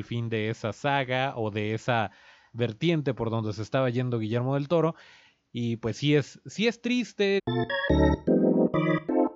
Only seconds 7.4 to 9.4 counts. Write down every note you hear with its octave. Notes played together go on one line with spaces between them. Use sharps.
B2 F4 A4 A6
C#5 A#5 G#6
D2 F#3 C#4 D#4 A4 A#6
F3 G3 A3 B3 C4 D#4
D#3 F3 C#5 D#5 B5 D6
C4 D#4 F4 A4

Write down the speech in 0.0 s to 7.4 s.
fin de esa saga o de esa vertiente por donde se estaba yendo Guillermo del Toro. Y pues sí es, sí es triste,